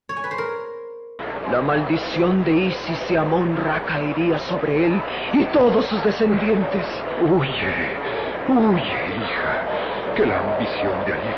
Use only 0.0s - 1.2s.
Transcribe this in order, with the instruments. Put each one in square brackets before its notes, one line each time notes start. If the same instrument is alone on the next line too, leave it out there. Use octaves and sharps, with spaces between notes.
[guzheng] C#5
G#5
B4
C5
A#4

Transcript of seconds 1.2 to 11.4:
La maldición de Isis y Amon Ra caería sobre él y todos sus descendientes. Huye, huye, hija, que la ambición de Ali